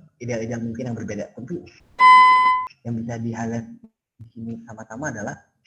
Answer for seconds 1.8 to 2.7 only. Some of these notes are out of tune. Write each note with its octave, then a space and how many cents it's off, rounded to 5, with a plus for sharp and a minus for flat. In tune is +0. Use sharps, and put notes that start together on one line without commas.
B5 +45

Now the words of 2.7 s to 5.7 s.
yang bisa di highlight di sini sama-sama adalah